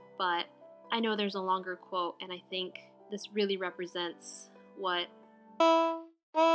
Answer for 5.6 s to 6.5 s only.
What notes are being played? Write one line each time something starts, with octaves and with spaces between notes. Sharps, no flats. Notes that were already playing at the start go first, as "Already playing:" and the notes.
Already playing: E4
E4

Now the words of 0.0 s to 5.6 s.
but I know there's a longer quote, and I think this really represents what